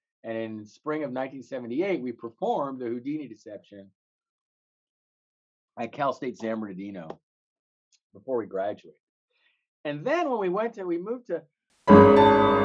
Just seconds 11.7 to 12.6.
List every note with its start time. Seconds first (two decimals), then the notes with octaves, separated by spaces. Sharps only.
11.88 G#1 G#2 G#3 C#4 B5
12.16 A5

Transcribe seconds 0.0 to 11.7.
And in spring of 1978, we performed the Houdini Deception at Cal State San Bernardino before we graduated. And then when we went to, we moved to,